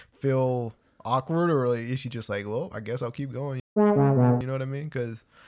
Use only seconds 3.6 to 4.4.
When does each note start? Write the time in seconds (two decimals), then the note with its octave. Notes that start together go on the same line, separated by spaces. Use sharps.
3.76 G#3
3.96 C#3
4.16 B2